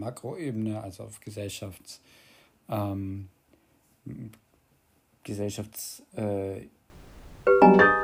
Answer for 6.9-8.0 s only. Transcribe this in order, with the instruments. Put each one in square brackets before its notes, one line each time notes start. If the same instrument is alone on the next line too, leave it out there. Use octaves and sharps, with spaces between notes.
[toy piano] G4 B4
[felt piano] F#3 G3 B3 [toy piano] D#5 G#5 A#5
[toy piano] G#4 [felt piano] D#6 G6 A6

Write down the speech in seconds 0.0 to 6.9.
Makroebene, also auf Gesellschafts, ähm, Gesellschaftsebene,